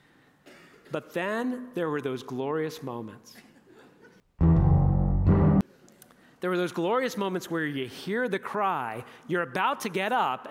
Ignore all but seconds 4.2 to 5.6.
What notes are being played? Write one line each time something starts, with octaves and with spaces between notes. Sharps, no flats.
E2 E3
F#1
F#2 D#3 F3 G3